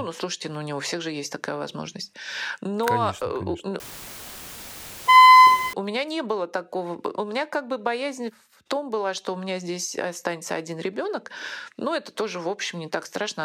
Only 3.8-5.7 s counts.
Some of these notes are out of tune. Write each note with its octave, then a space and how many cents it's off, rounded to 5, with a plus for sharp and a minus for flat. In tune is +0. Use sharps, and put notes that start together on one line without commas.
C6 -45